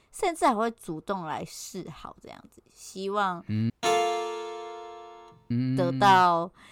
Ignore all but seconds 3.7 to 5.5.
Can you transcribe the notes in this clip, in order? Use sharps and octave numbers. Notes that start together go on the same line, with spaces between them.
A#3 F4 A4 F5